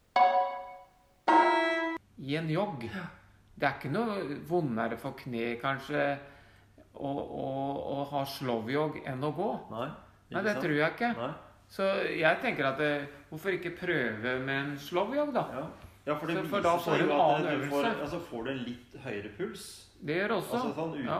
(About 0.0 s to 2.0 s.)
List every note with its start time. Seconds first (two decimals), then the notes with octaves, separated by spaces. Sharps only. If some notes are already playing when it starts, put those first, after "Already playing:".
0.16 C#5 F#5 B5
1.28 E4 F4 A#5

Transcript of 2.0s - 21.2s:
i en jogg. Det er ikke noe vondere for kne, kanskje, å, å, å ha slovjogg enn å gå. Nei, Nei, det tror jeg ikke. Nei. Så jeg tenker at det, hvorfor ikke prøve med en slovjogg, da? Ja. ja, for det Så- for da får du en annen du får, øvelse. altså får du en litt høyere puls. Det gjør også. Altså sånn Uten ja.